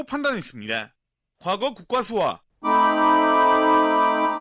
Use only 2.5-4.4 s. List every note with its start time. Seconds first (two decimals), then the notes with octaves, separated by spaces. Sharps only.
2.64 A3 C4 D#4 B5 D6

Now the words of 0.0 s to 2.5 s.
판단했습니다. 과거 국과수와